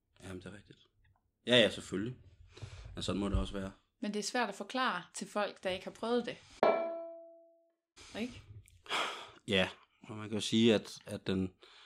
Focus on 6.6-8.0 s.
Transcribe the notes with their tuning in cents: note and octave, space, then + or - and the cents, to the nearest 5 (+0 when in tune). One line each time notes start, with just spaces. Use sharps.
E4 +20